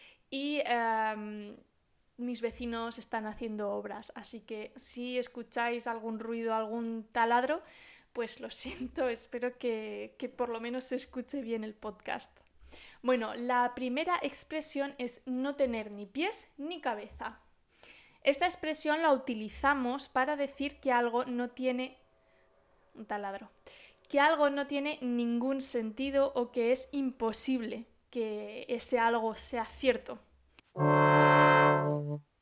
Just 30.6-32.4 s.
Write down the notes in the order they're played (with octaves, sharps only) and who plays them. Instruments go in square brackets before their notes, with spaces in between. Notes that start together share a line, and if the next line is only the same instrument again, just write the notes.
[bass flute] D3 [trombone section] F#3 A3 C5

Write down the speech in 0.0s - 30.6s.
y em, mis vecinos están haciendo obras. Así que si escucháis algún ruido, algún taladro, pues lo siento, espero que, que por lo menos se escuche bien el podcast. Bueno, la primera expresión es no tener ni pies ni cabeza. Esta expresión la utilizamos para decir que algo no tiene un taladro, que algo no tiene ningún sentido o que es imposible que ese algo sea cierto.